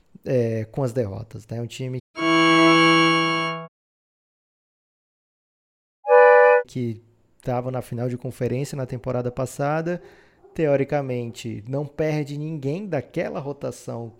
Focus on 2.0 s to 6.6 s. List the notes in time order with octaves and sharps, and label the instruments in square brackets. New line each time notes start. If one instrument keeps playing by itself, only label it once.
[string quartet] E3 E4 C#6 F6
[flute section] B4 D5 G#5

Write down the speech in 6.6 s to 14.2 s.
que estava na final de conferência na temporada passada, teoricamente não perde ninguém daquela rotação